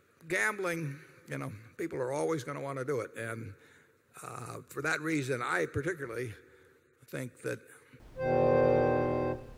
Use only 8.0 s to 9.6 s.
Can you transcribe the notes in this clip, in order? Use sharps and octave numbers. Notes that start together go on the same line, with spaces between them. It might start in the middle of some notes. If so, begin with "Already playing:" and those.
E2 B2 D#3 C5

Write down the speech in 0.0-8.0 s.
gambling, you know, people are always going to want to do it. And Uh, for that reason, I particularly think that